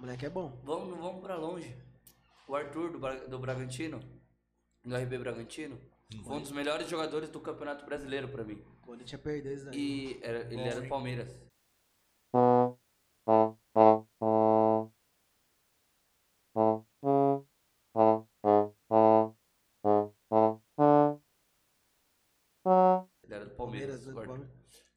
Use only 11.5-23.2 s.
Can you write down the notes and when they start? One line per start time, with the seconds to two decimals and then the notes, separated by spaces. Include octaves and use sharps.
12.34 B2
13.28 A2
13.76 A2
14.22 A2
16.56 A2
17.04 C#3
17.97 A2
18.44 G#2
18.92 A2
19.85 G#2
20.32 A2
20.79 D3
22.66 F#3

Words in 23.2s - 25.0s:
Ele era do Palmeiras. Palmeiras, né, o. Palmeiras.